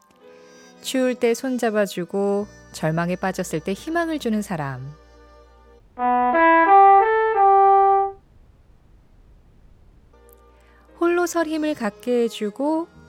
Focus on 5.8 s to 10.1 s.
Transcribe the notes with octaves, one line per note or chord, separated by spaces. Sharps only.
B3
E4
G4
A4
G4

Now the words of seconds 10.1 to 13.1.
홀로 설 힘을 갖게 해주고